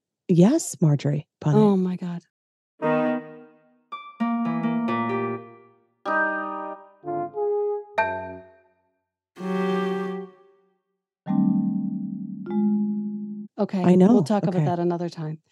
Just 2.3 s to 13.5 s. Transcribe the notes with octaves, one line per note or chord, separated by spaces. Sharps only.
D#3 B3 D#4
D6
A#3
E3
A#3
A#2
G4
G3 D#4
G#1 D3 F4
G#4
F#2 E5 A5 G6
F#3 G4
D#3 F#3 G3 A3 C4 D4
G#3 F4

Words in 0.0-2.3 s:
Yes, Marjorie. Punnett. Oh my god.